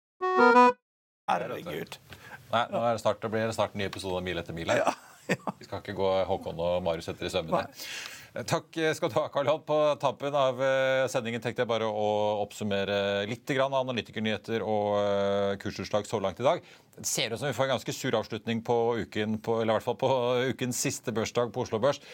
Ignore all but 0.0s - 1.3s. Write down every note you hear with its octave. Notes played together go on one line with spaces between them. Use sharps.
F#4
B3 A#4
B3 B4